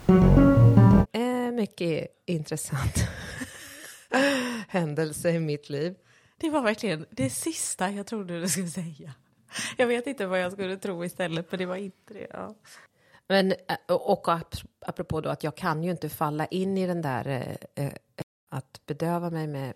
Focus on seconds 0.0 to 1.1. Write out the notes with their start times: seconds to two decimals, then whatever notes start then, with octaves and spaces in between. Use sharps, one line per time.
0.09 F#3
0.22 F#1
0.37 C#4
0.57 A#2
0.77 G3
0.91 E1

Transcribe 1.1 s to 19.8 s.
är eh, mycket intressant händelse i mitt liv. Det var verkligen det sista jag trodde du skulle säga. Jag vet inte vad jag skulle tro istället, men det var inte det. Ja. Men, eh, och apropå då att jag kan ju inte falla in i den där eh, eh, att bedöva mig med,